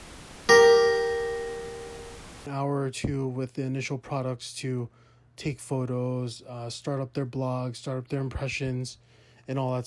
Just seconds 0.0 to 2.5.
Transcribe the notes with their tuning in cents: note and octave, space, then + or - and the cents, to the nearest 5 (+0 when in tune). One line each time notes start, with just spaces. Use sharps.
G4 +0 A#4 +0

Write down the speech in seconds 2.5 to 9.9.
hour or two with the initial products to take photos, uh, start up their blog, start up their impressions, and all that